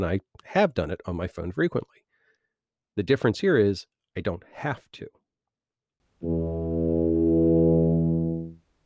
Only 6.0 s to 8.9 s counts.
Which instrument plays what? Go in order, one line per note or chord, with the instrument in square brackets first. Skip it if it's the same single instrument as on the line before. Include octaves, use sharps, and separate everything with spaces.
[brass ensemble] E2 E3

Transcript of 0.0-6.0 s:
I have done it on my phone frequently. The difference here is I don't have to.